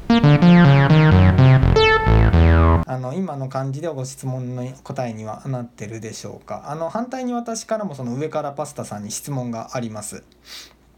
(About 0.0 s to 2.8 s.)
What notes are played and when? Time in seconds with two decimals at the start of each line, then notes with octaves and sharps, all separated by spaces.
0.10 A#3
0.23 D3
0.42 F3
0.65 C#3
0.90 D#3
1.11 F#2
1.38 C3
1.62 F1
1.76 A4
2.07 A1
2.33 E2